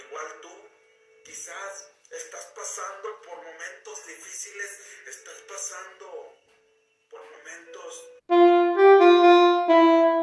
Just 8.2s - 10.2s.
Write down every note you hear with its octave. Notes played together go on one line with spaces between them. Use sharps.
F4
G4
F4
F4
E4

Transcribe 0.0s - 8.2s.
igual tú, quizás estás pasando por momentos difíciles, estás pasando por momentos